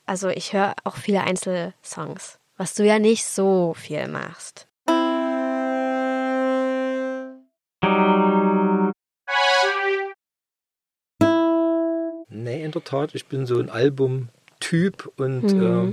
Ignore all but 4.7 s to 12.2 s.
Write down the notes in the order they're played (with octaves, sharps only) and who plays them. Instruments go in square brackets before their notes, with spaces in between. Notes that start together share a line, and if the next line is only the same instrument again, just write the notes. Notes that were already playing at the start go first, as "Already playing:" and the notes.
[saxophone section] C4 [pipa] E4
[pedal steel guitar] F#3 G3 D#4
[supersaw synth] C#5 F#5 G#5 B5
G4
[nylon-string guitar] E4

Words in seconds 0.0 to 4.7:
Also ich höre auch viele Einzelsongs, was du ja nicht so viel machst.